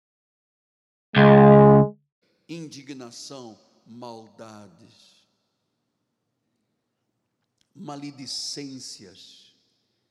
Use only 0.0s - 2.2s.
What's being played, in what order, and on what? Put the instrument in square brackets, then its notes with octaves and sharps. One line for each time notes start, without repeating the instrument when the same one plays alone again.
[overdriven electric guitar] C#2 [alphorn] G#3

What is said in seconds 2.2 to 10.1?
indignação, maldades, maledicências